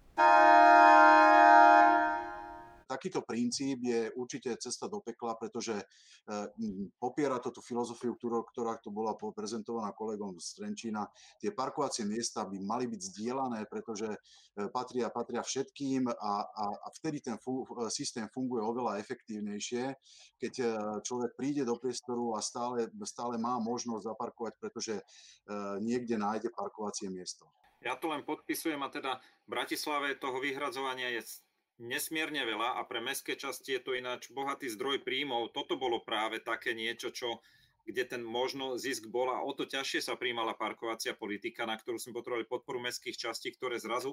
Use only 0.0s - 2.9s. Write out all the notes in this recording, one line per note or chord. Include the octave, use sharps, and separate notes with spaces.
D#4 F4 G#5